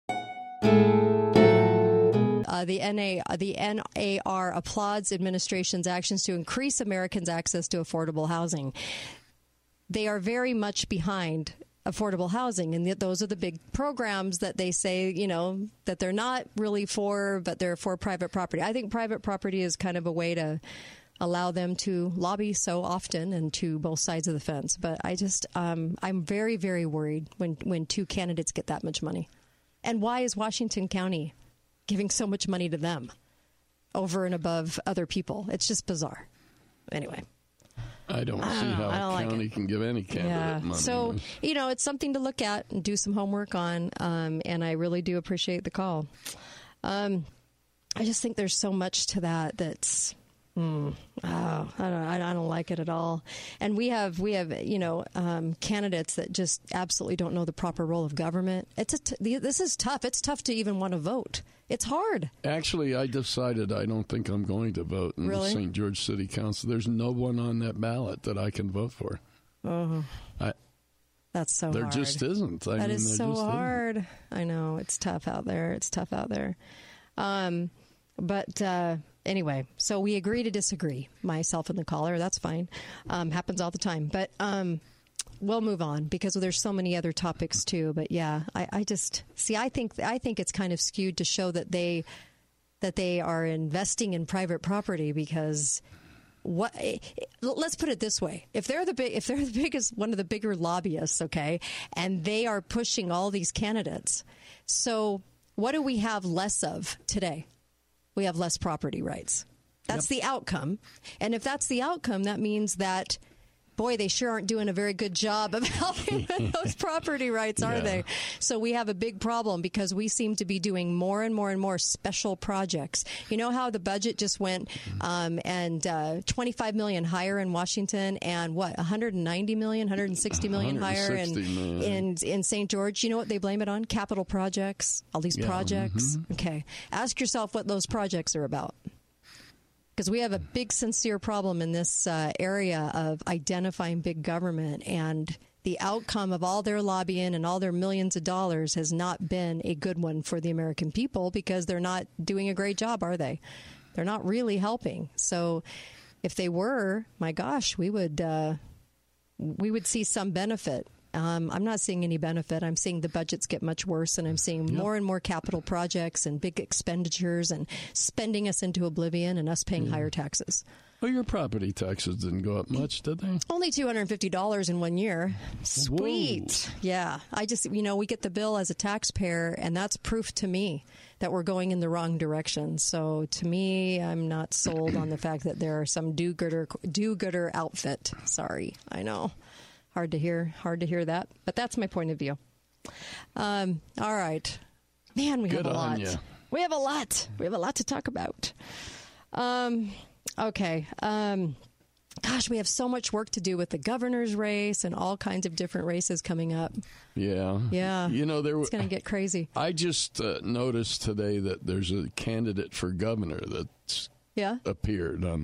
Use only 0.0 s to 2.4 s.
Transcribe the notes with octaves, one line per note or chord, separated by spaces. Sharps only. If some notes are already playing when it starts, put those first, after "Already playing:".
F#5
A2 G#3 A3 A4
A2 F3 F#3 A3 F#4 A4
B2 G#3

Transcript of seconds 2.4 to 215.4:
Uh, the NA the NAR applauds administration's actions to increase Americans' access to affordable housing. They are very much behind affordable housing. And those are the big programs that they say you know that they're not really for but they're for private property. I think private property is kind of a way to allow them to lobby so often and to both sides of the fence. But i just um, i'm very very worried when when two candidates get that much money. And why is washington county giving so much money to them over and above other people? It's just bizarre. Anyway I don't I see don't know. how a like county can give any candidate yeah. money. So, you know, it's something to look at and do some homework on. Um, and I really do appreciate the call. Um, I just think there's so much to that that's. Mm, oh, I don't, I don't like it at all. And we have, we have, you know, um, candidates that just absolutely don't know the proper role of government. It's a t- this is tough. It's tough to even want to vote. It's hard. Actually, I decided I don't think I'm going to vote in Really? the St. George City Council. There's no one on that ballot that I can vote for. Oh, I, that's so there hard. just isn't. I That mean, is so just isn't. hard. I know it's tough out there. It's tough out there. Um, but uh, anyway, so we agree to disagree. Myself and the caller. That's fine. Um, happens all the time. But um, we'll move on because there's so many other topics too. But yeah, I, I just see. I think I think it's kind of skewed to show that they that they are investing in private property because what let's put it this way if they're the big if they're the biggest one of the bigger lobbyists okay and they are pushing all these candidates so what do we have less of today we have less property rights. That's the outcome. And if that's the outcome that means that boy they sure aren't doing a very good job of helping with those property rights are Yeah. they so we have a big problem because we seem to be doing more and more and more special projects. You know how the budget just went um, and uh, 25 million higher in Washington and what 190 million, 160 million higher in in in St. George. You know what they blame it on? Capital projects. All these Yeah, projects. mhm. Okay, ask yourself what those projects are about. Because we have a big, sincere problem in this uh, area of identifying big government and the outcome of all their lobbying and all their millions of dollars has not been a good one for the American people because they're not doing a great job, are they? They're not really helping. So, if they were, my gosh, we would uh, we would see some benefit. Um, I'm not seeing any benefit. I'm seeing the budgets get much worse, and I'm seeing yep. more and more capital projects and big expenditures and spending us into oblivion and us paying mm. higher taxes. Well, your property taxes didn't go up much, did they? Only two hundred and fifty dollars in one year. Sweet. Whoa. Yeah, I just you know we get the bill as a taxpayer, and that's proof to me that we're going in the wrong direction. So to me, I'm not sold on the fact that there are some do-gooder do-gooder outfit. Sorry, I know, hard to hear, hard to hear that, but that's my point of view. Um, all right, man, we Good have a lot. You. We have a lot. We have a lot to talk about. Um, Okay. Um, gosh, we have so much work to do with the governor's race and all kinds of different races coming up. Yeah. Yeah. You know, there it's going to get crazy. I just uh, noticed today that there's a candidate for governor that's yeah appeared on